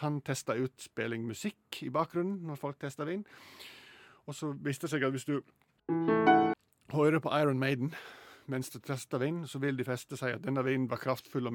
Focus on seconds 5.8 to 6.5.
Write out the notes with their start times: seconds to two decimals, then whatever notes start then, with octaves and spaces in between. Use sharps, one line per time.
5.89 E3
6.08 A3
6.26 E4 F#5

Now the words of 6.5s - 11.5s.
hører på Iron Maiden mens du tester vin, så vil de fleste si at denne vinen var kraftfull og